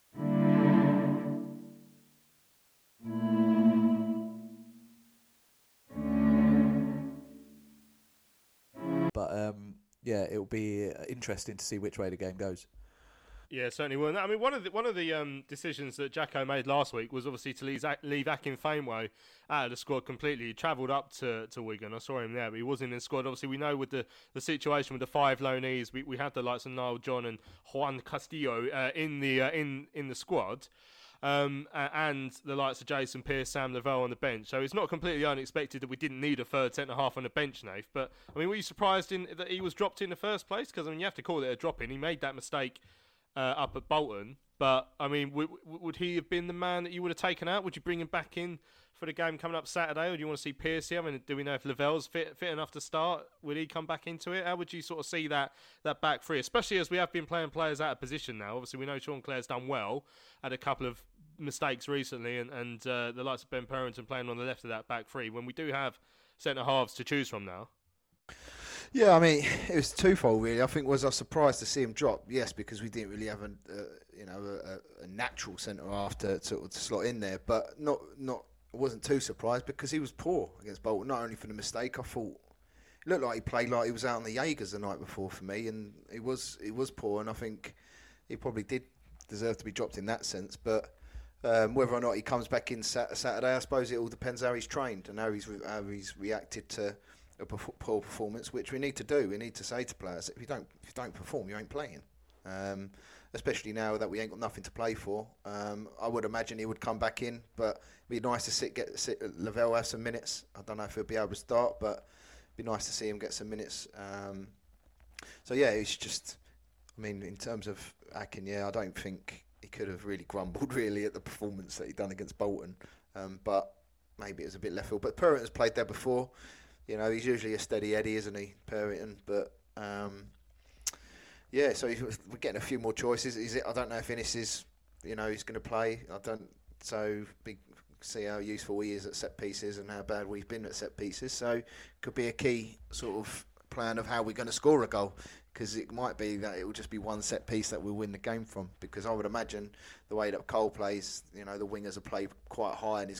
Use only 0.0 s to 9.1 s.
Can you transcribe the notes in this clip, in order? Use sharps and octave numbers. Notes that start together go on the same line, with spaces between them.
D3 G3 A#3 E4
A#2 A3 E4
D2 D3 A3 C#4
C#3 F3 C#4 E4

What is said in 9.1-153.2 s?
But um, yeah, it'll be interesting to see which way the game goes. Yeah, certainly will. I mean, one of the one of the um, decisions that Jacko made last week was obviously to leave, leave Akin Famewo out of the squad completely. He travelled up to, to Wigan. I saw him there, but he wasn't in the squad. Obviously, we know with the, the situation with the five loanees, we, we have the likes of Nile John and Juan Castillo uh, in the uh, in in the squad um, and the likes of Jason Pearce, Sam Lavelle on the bench. So it's not completely unexpected that we didn't need a third centre half on the bench, Nath. But I mean, were you surprised in that he was dropped in the first place? Because I mean, you have to call it a drop in. He made that mistake uh, up at Bolton. But I mean, w- would he have been the man that you would have taken out? Would you bring him back in for the game coming up Saturday, or do you want to see Pearce? I mean, do we know if Lavelle's fit fit enough to start? Will he come back into it? How would you sort of see that that back three, especially as we have been playing players out of position now? Obviously, we know Sean Clare's done well, had a couple of mistakes recently, and, and uh, the likes of Ben Purrington playing on the left of that back three, when we do have centre halves to choose from now. Yeah, I mean, it was twofold really. I think was I surprised to see him drop? Yes, because we didn't really have a uh, you know a, a natural centre after to, to, slot in there, but not not. I wasn't too surprised because he was poor against Bolton. Not only for the mistake, I thought it looked like he played like he was out on the Jaegers the night before for me, and it was he was poor, and I think he probably did deserve to be dropped in that sense, but. Um, whether or not he comes back in Saturday, I suppose it all depends how he's trained and how he's how he's reacted to a poor performance, which we need to do. We need to say to players, if you don't if you don't perform, you ain't playing. Um, especially now that we ain't got nothing to play for. Um, I would imagine he would come back in, but it'd be nice to sit get sit Lavelle have some minutes. I don't know if he'll be able to start, but it'd be nice to see him get some minutes. Um, so yeah, it's just. I mean, in terms of Akin, yeah, I don't think he could have really grumbled really at the performance that he'd done against Bolton, um, but maybe it was a bit left field. But Purrington's played there before. You know, he's usually a steady Eddie, isn't he, Purrington? But um, yeah, so we're getting a few more choices. Is it? I don't know if Inniss is, you know, he's going to play. I don't. So big. See how useful he is at set pieces and how bad we've been at set pieces. So could be a key sort of plan of how we're going to score a goal because it might be that it will just be one set piece that we'll win the game from. Because I would imagine the way that Cole plays, you know, the wingers are played quite high and he's